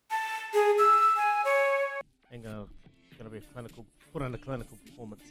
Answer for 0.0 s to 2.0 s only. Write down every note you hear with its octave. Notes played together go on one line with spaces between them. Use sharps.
A5
G#4
E6
G#5
C#5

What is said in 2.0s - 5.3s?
England going to be a clinical, put on a clinical performance.